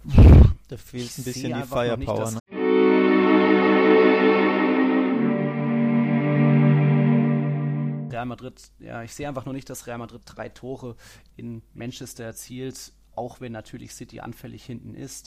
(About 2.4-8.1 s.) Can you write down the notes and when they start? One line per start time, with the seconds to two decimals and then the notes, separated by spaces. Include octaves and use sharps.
2.52 G3 C4 D#4 F#4 A4
5.18 D3 G3 A#3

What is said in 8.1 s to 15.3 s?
Real Madrid, ja, ich sehe einfach nur nicht, dass Real Madrid drei Tore in Manchester erzielt auch wenn natürlich City anfällig hinten ist.